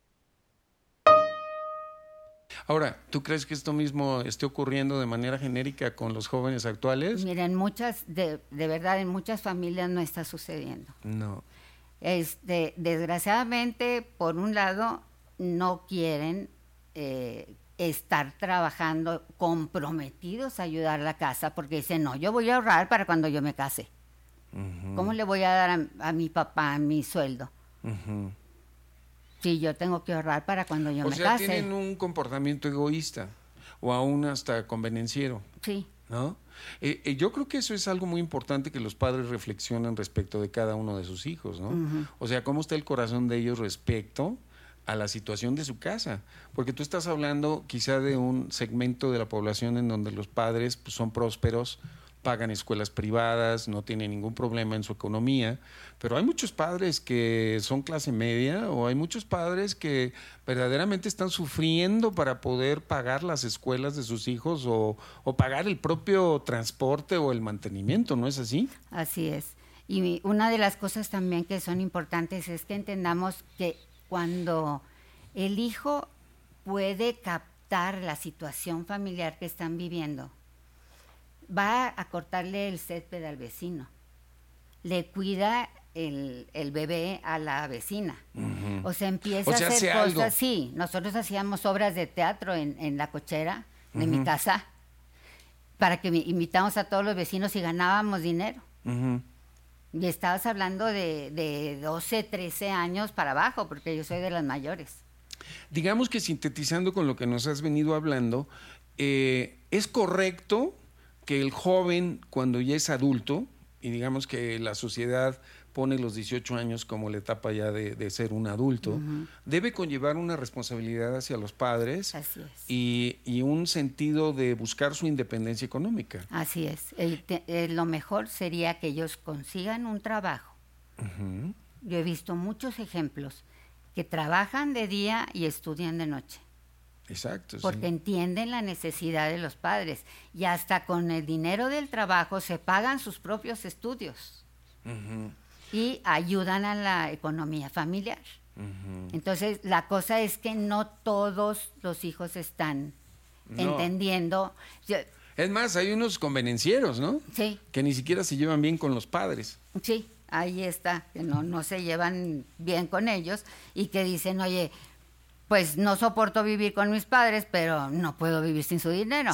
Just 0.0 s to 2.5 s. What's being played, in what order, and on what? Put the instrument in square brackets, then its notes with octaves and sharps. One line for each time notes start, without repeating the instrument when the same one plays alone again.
[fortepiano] D#5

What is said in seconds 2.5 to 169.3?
Ahora, ¿tú crees que esto mismo esté ocurriendo de manera genérica con los jóvenes actuales? Miren, muchas, de, de verdad, en muchas familias no está sucediendo. No. Este, desgraciadamente, por un lado, no quieren eh, estar trabajando comprometidos a ayudar a la casa porque dicen, no, yo voy a ahorrar para cuando yo me case. ¿Cómo le voy a dar a, mi papá mi sueldo? Si yo tengo que ahorrar para cuando yo me sea, case. tienen un comportamiento egoísta o aún hasta convenenciero. Sí. ¿No? Eh, eh, yo creo que eso es algo muy importante que los padres reflexionen respecto de cada uno de sus hijos, ¿no? O sea, cómo está el corazón de ellos respecto a la situación de su casa, porque tú estás hablando quizá de un segmento de la población en donde los padres pues, son prósperos, pagan escuelas privadas, no tienen ningún problema en su economía, pero hay muchos padres que son clase media o hay muchos padres que verdaderamente están sufriendo para poder pagar las escuelas de sus hijos o, pagar el propio transporte o el mantenimiento, ¿no es así? Así es. Y una de las cosas también que son importantes es que entendamos que cuando el hijo puede captar la situación familiar que están viviendo, va a cortarle el césped al vecino, le cuida el, bebé a la vecina. O sea, empieza a hacer cosas. Sí, nosotros hacíamos obras de teatro en, la cochera de mi casa para que invitamos a todos los vecinos y ganábamos dinero. Y estabas hablando de, de 12, 13 años para abajo, porque yo soy de las mayores. Digamos que sintetizando con lo que nos has venido hablando, eh, ¿es correcto que el joven, cuando ya es adulto, y digamos que la sociedad pone los 18 años como la etapa ya de, ser un adulto, debe conllevar una responsabilidad hacia los padres y, un sentido de buscar su independencia económica. Así es. lo mejor sería que ellos consigan un trabajo. Yo he visto muchos ejemplos que trabajan de día y estudian de noche. Exacto. Porque entienden la necesidad de los padres y hasta con el dinero del trabajo se pagan sus propios estudios y ayudan a la economía familiar. Entonces, la cosa es que no todos los hijos están entendiendo. es más, hay unos convenencieros, ¿no? Sí. Que ni siquiera se llevan bien con los padres. Sí, ahí está, que no, no se llevan bien con ellos y que dicen, oye, pues no soporto vivir con mis padres, pero no puedo vivir sin su dinero.